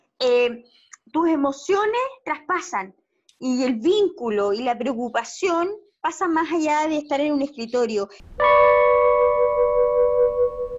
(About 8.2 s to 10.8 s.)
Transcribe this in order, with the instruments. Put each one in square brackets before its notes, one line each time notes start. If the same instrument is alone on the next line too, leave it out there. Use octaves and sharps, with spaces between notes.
[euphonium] B4 [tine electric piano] D5 B5 C#6